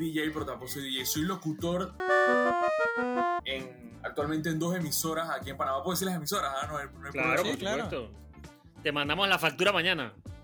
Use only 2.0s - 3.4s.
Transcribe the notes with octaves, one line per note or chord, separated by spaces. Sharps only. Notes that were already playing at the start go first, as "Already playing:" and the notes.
Already playing: F#4
D5
B3
F4
D#5
A#4
B3
F4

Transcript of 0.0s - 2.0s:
DJ, pero tampoco soy DJ. Soy locutor